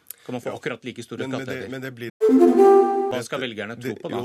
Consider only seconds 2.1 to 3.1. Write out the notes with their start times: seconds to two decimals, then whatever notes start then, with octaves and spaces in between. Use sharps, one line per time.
2.21 A4
2.30 C4
2.39 F4
2.48 B3
2.56 G4